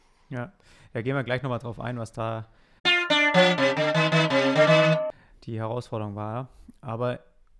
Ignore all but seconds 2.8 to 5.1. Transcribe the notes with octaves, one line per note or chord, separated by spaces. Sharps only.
F4
D4
F3
C3
D3
D#3
D#3
C3
D3
D#3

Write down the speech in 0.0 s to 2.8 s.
Ja, da gehen wir gleich nochmal drauf ein, was da